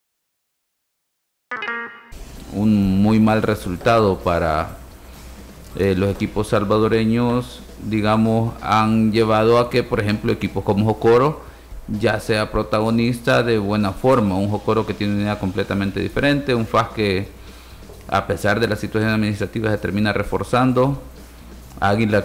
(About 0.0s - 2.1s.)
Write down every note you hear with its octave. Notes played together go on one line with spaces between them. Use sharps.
B3
A3
G#4
A#3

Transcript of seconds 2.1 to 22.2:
un muy mal resultado para eh, los equipos salvadoreños, digamos, han llevado a que, por ejemplo, equipos como Jocoro ya sea protagonista de buena forma. Un Jocoro que tiene una idea completamente diferente, un FAS que, a pesar de la situación administrativa, se termina reforzando. Águila